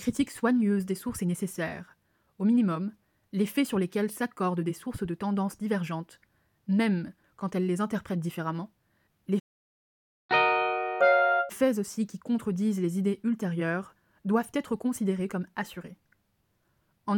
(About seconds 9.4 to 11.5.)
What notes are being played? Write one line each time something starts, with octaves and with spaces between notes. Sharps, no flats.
F#4 A#4 D#5
C#5 F5